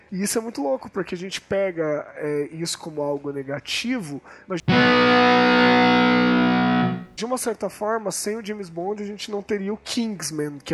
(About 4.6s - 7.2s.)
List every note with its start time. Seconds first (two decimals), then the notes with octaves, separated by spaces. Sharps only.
4.69 F#3 B3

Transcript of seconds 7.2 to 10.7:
de uma certa forma, sem o James Bond, a gente não teria o Kingsman, que